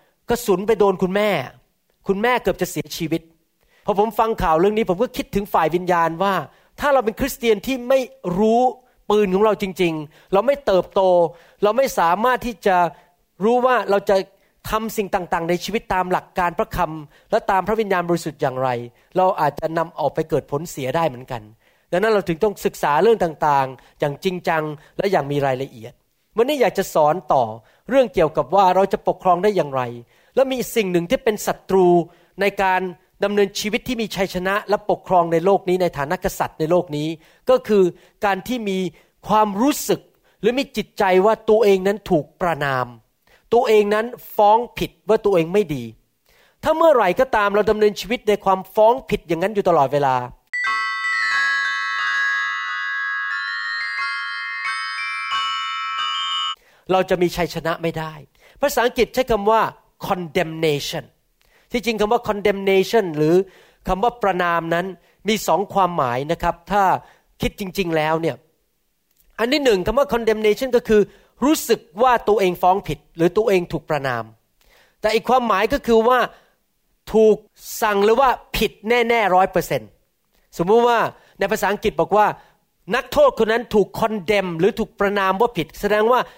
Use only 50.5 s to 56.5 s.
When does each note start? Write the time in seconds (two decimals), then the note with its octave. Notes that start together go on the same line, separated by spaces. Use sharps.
50.53 B6
50.64 C#6 E6 G6 C7
51.04 B6
51.13 A#6
51.22 A6
51.31 C#6 E6 G6 G#6
51.65 G6
51.99 D#6 F#6 G#6
52.07 G6
52.14 G#6
52.65 D#6 F#6
53.31 C#6 F6 A6
53.48 A#6
53.65 A#6
53.81 C7
53.98 C#6 F6 C7
54.65 C#6 E6 G6 C#7
54.98 D7
55.31 C#6 E6 G6 F#7
55.98 D#6 G6 F#7
56.14 G7
56.31 F#7